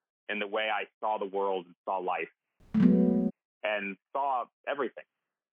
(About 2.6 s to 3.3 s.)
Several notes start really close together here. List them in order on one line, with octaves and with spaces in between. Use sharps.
A3 G#3 F#3 B3